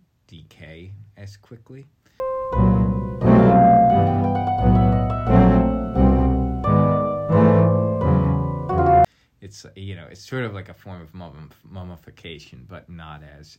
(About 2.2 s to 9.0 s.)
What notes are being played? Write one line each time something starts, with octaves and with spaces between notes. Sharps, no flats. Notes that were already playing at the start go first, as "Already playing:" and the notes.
Already playing: C5
C2 A#2 F#3 B4
C2 B2 F#3 A3 C4 D#5
F5
G2 E3 G3 B3 F#5
G5
G5
F#5
F#5
B1 A2 F#3 B3 F#5
E5
D#5
E5
A#1 A#2 F#3 A3 C4 F#5
C2 B2 G3 C4 F#5
G#2 D#3 G#3 B3 D5
G#2 E3 A3 C5
E2 C#3 F#3 B4
E2 C#3 F#3 F#4
F4
F#4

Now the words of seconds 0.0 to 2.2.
decay as quickly.